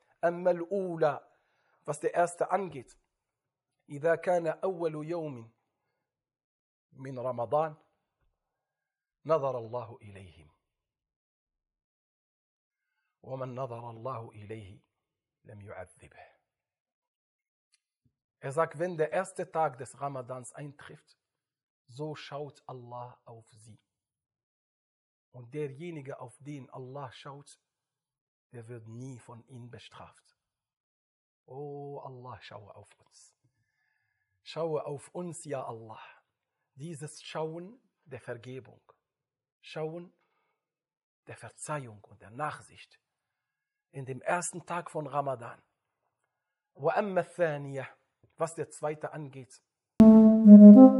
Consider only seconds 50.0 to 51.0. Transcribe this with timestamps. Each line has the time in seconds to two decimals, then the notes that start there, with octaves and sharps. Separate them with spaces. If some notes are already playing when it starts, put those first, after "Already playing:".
Already playing: A3
50.45 G#3
50.60 G#3
50.75 C4